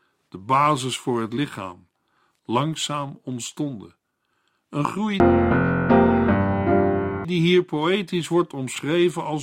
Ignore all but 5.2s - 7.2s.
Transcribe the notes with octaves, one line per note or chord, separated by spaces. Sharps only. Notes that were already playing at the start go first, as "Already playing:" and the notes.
Already playing: F1 F2 F3 A#3 F4
F1
F2 C3 F3 A#3
G2
G3 D4 F4